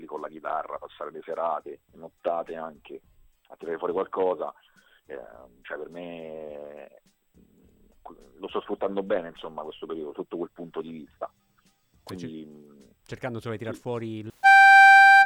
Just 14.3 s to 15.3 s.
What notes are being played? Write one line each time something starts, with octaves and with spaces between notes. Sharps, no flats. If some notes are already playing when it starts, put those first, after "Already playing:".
G5